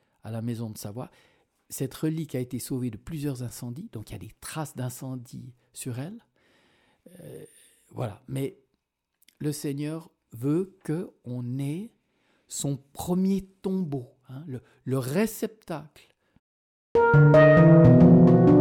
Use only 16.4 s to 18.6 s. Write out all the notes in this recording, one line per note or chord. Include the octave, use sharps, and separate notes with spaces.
A#4
D3
D#5
E3
B2
F3
F#4
D4